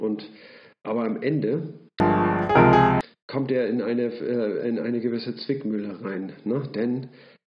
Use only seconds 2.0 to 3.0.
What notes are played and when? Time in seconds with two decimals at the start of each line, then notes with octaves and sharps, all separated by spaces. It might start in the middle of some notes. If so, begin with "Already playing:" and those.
Already playing: G1 G2 F3 G#3 A#4
2.49 G#4
2.55 C#2 C3 F3 G#3 A#4
2.73 G#4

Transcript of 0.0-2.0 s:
Und aber am Ende